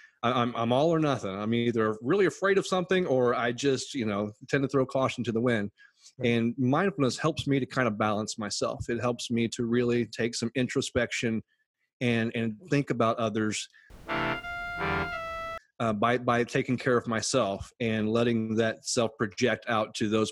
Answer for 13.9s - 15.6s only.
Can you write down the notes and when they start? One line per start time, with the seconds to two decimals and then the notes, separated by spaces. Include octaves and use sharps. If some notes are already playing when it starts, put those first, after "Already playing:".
14.07 C3 E3 A3 D4 F5
14.43 F5
14.77 E2 D3 G3 D4
15.12 E5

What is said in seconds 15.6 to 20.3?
uh, by, by taking care of myself and letting that self project out to those